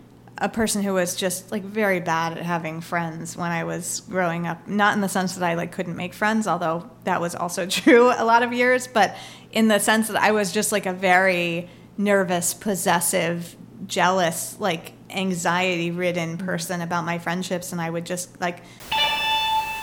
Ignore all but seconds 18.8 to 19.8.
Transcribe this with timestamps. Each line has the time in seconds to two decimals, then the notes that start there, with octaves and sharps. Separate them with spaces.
18.92 A5
18.98 D5
19.04 A5